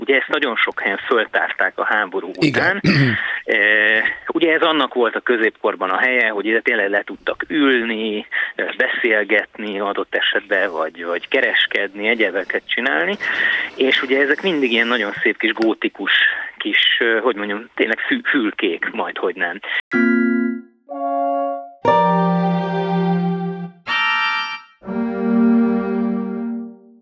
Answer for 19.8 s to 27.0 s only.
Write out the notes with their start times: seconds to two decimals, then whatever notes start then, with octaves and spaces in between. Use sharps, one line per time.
19.92 A#3 C4 F4 F6 G#6 B6
20.90 C#4 C#5 F5
21.85 F3 G4 A#4 D5
23.86 A5 A#5 D6 E6 F6 G6
24.84 G3 A#3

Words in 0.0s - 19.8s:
Ugye ezt nagyon sok helyen föltárták a háború Igen. után. E, ugye ez annak volt a középkorban a helye, hogy ide tényleg le tudtak ülni, beszélgetni adott esetben, vagy, vagy kereskedni, egyebeket csinálni. És ugye ezek mindig ilyen nagyon szép kis gótikus kis, hogy mondjam, tényleg fül, fülkék, majd hogy nem.